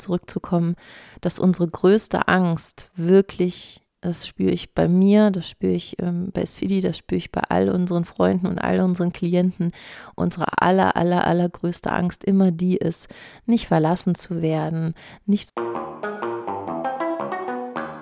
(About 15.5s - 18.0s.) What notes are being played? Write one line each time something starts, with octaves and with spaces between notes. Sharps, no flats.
A#2
D#2
G#3
A#2
G2
E2
C4
E4
C#2
F#4
B3
D#2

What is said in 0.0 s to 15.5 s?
zurückzukommen, dass unsere größte Angst wirklich das spüre ich bei mir, das spüre ich ähm, bei City, das spüre ich bei all unseren Freunden und all unseren Klienten. Unsere aller, aller, allergrößte Angst immer die ist, nicht verlassen zu werden, nicht